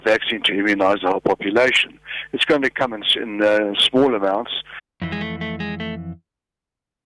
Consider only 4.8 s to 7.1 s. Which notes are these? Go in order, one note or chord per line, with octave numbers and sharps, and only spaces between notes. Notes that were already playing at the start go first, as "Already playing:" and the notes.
F2 E3
G#3
A3
A3
G#3
A3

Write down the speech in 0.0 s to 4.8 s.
vaccine to immunize the whole population. It's going to come in, in uh, small amounts